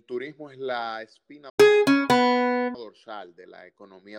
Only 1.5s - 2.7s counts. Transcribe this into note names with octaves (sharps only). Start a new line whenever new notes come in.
G#4
C#4
B3